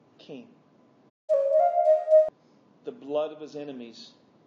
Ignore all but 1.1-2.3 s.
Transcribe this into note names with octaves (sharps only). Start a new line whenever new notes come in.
D#5
C#5
D#5
F5
D#5
D#5